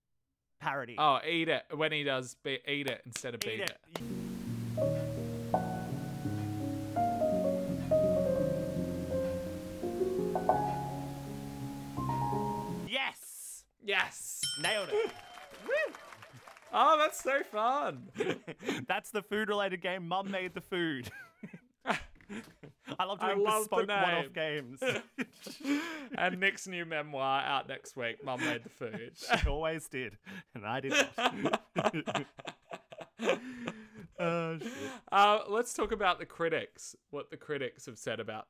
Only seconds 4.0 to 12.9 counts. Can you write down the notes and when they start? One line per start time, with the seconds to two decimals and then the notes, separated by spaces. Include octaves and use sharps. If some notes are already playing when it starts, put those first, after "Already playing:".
Already playing: C2 A#3
4.10 F#3
4.47 A#2
4.77 D#5
4.81 D#2 C#5
5.17 A#3
5.53 F3 F#5
5.89 C#3
6.25 G#2
6.60 C#4
6.96 A#3 F5
7.21 D#5
7.32 F#3
7.44 C#5
7.68 F1
7.91 D#5
8.03 F#3
8.16 C#5
8.25 C5
8.35 D#3 C#5
8.76 F2
9.10 F#2 C5
9.46 D#4
9.82 A#3 F4
10.00 F#4
10.18 F3 G#4
10.35 F#5
10.49 F#5
10.53 C#2 G#5
10.90 C#4
11.26 G#3
11.61 C#3
11.97 C2 C6
12.09 A#5
12.21 G#5
12.32 G#3 A#5
12.69 F3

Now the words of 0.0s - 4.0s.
parody. Oh, eat it when he does. Be- eat it instead of Eat beat it. it.